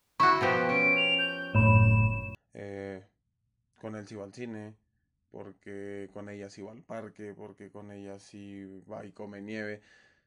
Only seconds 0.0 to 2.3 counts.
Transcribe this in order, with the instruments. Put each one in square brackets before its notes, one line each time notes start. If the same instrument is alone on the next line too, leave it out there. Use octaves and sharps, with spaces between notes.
[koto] E4 F#4 [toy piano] C#6
[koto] B2 F3 G4
[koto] C#4 [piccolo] D7
[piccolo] F7
G6
[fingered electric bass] F#1 A2 [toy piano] C#5 B5 [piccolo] E7